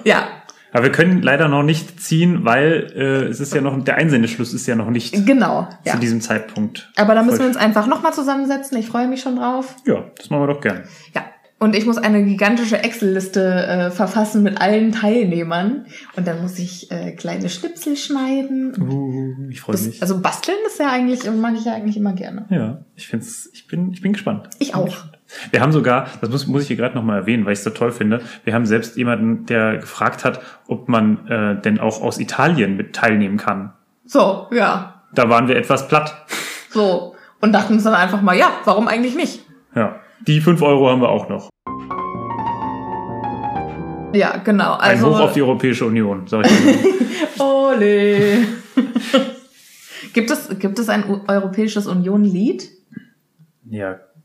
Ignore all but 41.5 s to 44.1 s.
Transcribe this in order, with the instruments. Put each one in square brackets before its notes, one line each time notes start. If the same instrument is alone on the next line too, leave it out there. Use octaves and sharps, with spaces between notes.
[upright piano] C2 C6
F#3 C#6
C6
A#2
A#5
C2 A5
A#5
C2 A5
F#3
A5
A#2
G#5
C2
G#5
D#2 G5
E3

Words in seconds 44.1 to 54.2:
Ja, genau. Ein Also, Hoch auf die Europäische Union, sag ich mal. Ole. gibt, es, gibt es ein europäisches Union-Lied? ja,